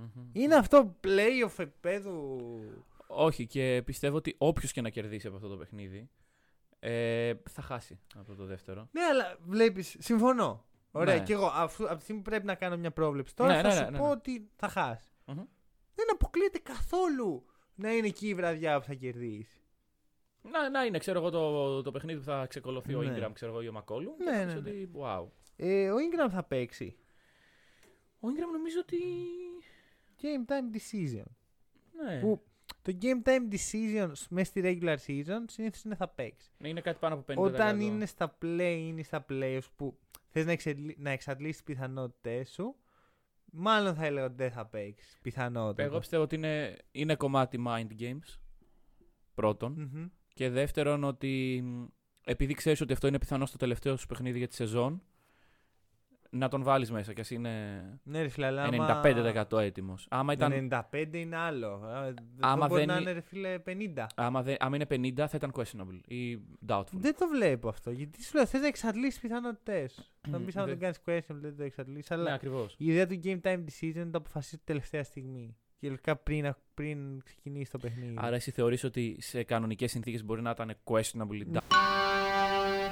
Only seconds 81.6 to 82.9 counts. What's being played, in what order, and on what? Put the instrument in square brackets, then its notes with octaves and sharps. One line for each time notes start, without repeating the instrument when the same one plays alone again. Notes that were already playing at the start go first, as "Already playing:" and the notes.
[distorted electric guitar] G3 [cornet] G4 [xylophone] C#6 F#6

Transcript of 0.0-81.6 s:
Μμμ, μμμ. Είναι αυτό playoff επίπεδου; Όχι, και πιστεύω ότι όποιος και να κερδίσει από αυτό το παιχνίδι ε, θα χάσει από το δεύτερο. Ναι, αλλά βλέπεις, συμφωνώ. Ωραία, Ναι. και εγώ αφού, από τη στιγμή που πρέπει να κάνω μια πρόβλεψη τώρα Ναι, θα ναι, σου ναι, ναι, πω ναι. ότι θα χάσει. Μμμ. Δεν αποκλείεται καθόλου να είναι εκεί η βραδιά που θα κερδίσεις. Να, να είναι, ξέρω εγώ, το, το παιχνίδι που θα ξεκολωθεί ο Ναι. Ingram, ξέρω εγώ, ή ο Μακόλου. Ναι, ναι, ναι. Ότι, wow. Ε, ο Ingram θα παίξει. Ο Ingram νομίζω ότι. Game time decision. Ναι. Που το game time decisions μέσα στη regular season συνήθως είναι θα παίξεις. Ναι, είναι κάτι πάνω από 50%. Όταν είναι στα play ή στα playoffs που θες να, εξελι... να εξαντλήσεις τι πιθανότητές σου, μάλλον θα έλεγα ότι δεν θα παίξεις. Πιθανότητα. Εγώ πιστεύω ότι είναι, είναι κομμάτι mind games. Πρώτον. Μμμ. Και δεύτερον, ότι μ, επειδή ξέρεις ότι αυτό είναι πιθανό στο τελευταίο σου παιχνίδι για τη σεζόν, να τον βάλεις μέσα κι ας είναι Ναι, ρε φίλε, αλλά άμα- 95% έτοιμος. Άμα, ήταν, 95 είναι άλλο. Α, Άμα μπορεί δεν να είναι- είναι ρε φίλε 50. άμα, δεν- άμα είναι 50, θα ήταν questionable ή doubtful. Δεν το βλέπω αυτό. Γιατί σου λέω θες να εξαντλήσεις πιθανότητέ. Θα μου πεις αν Δεν- το κάνεις question, δεν το εξαντλήσει. Ναι, Αλλά ακριβώς. η ιδέα του game time decision είναι το αποφασίσει τελευταία στιγμή. Και λογικά πριν, πριν ξεκινήσει το παιχνίδι. Άρα εσύ θεωρείς ότι σε κανονικές συνθήκες μπορεί να ήταν questionable ή doubtful.